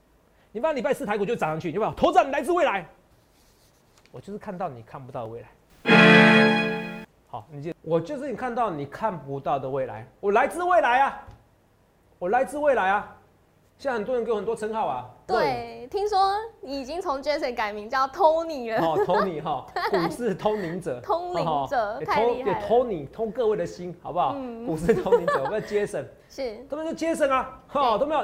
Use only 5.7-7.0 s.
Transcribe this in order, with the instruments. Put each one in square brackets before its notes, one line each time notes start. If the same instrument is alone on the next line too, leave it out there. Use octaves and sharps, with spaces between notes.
[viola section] D3 F3 A3 G#5